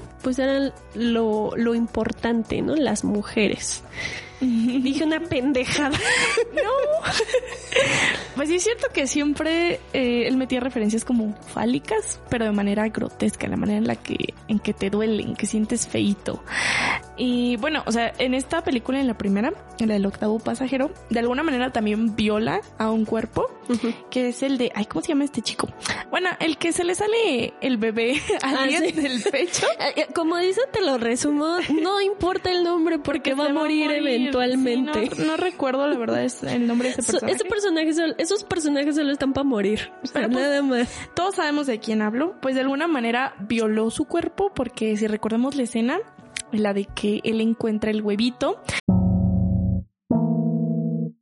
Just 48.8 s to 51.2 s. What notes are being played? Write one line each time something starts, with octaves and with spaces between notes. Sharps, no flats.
A#1 F2 A2 F#3
E3 A3 A#3